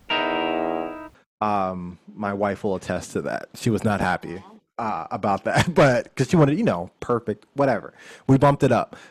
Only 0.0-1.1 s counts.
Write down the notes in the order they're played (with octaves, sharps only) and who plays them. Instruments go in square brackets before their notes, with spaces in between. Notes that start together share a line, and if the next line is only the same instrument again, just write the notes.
[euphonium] E2 [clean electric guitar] D#4 E4 A#4